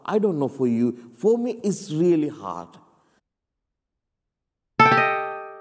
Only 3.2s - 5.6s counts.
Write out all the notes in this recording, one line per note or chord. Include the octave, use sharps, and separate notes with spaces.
A4
G5
G4
D#5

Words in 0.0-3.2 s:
I don't know for you. For me, it's really hard.